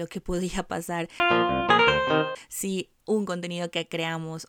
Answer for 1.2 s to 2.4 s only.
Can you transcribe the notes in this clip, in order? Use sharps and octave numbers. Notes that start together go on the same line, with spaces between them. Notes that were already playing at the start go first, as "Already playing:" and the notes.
Already playing: F4
A#2 F3
C2
A#2 F3 G#4
A#4
D2 C5
C3 D#3